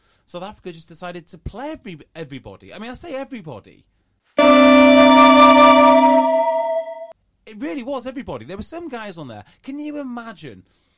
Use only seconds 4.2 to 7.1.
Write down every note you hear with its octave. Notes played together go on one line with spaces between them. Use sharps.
C4 D4 D5 E5 A#5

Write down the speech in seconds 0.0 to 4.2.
South Africa just decided to play every everybody. I mean, I say everybody.